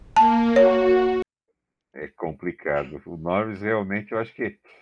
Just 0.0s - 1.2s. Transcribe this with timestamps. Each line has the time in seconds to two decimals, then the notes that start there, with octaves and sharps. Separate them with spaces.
0.16 A#3 A5
0.56 F#4 C#5